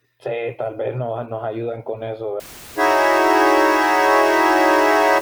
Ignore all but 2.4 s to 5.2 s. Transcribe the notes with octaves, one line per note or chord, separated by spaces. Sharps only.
D#4 E4 F#4 G#4 C#5 E5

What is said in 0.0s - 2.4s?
Sí, tal vez nos, nos ayudan con eso.